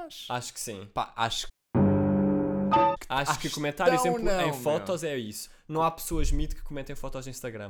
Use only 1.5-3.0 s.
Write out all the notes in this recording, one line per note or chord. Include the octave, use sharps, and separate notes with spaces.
G1 E2 G2
E3 C#5 A5 D#6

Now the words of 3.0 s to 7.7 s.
que Acho, que comentários em, não, em meu. fotos é isso. Não há pessoas mito que comentem fotos no Instagram,